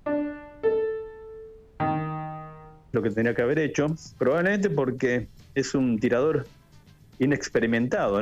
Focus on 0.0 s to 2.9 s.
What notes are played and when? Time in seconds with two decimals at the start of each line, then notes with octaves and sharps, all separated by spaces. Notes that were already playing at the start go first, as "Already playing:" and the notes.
0.06 D4
0.63 A4
1.80 D#3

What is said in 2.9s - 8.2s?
lo que tenía que haber hecho, probablemente porque es un tirador inexperimentado,